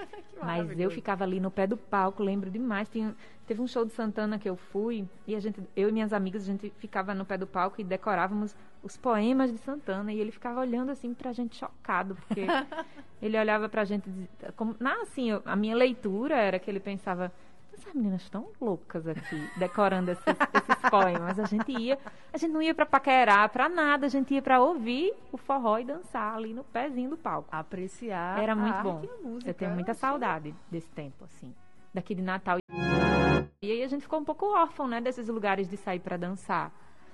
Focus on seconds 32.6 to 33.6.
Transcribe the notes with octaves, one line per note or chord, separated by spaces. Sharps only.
D2 C#3 E3 F#3 F4 G#5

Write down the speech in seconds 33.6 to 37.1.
E aí a gente ficou um pouco órfão, né? Desses lugares de sair pra dançar.